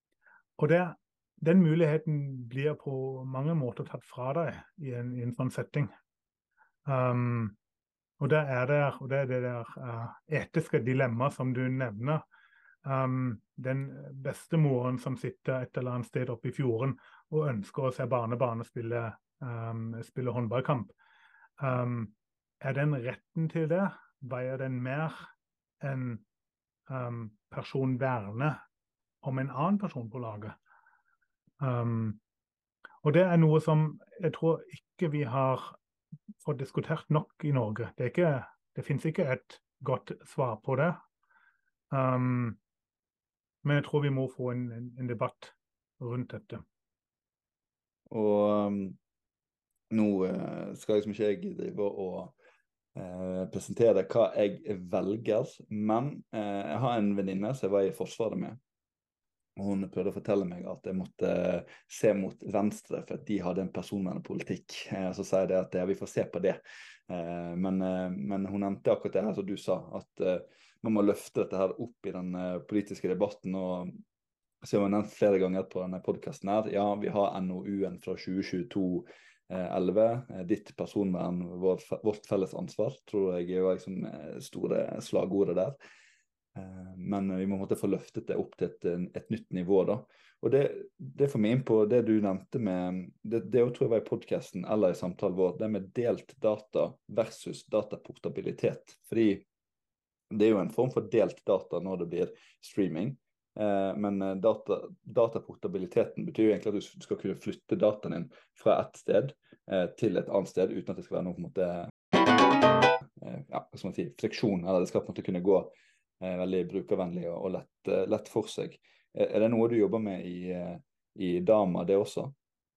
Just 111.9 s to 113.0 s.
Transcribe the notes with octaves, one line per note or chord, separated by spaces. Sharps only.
F#3 G3 A#3 E4
A2 B3 F5 F#5
G3 C#4 F#4 B4
C#4 D#4
G2 C3 A3 A#3 D#5
B4 E5 G5 A5 B5